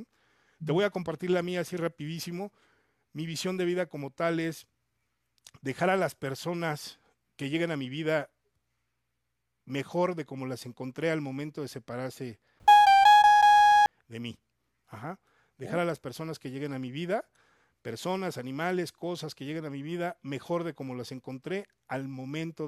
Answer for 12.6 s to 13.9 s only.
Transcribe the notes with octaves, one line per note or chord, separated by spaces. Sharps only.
G#5
G5
G#5
G#5
G#5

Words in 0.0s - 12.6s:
¿no? Te voy a compartir la mía así rapidísimo. Mi visión de vida como tal es dejar a las personas que lleguen a mi vida mejor de como las encontré al momento de separarse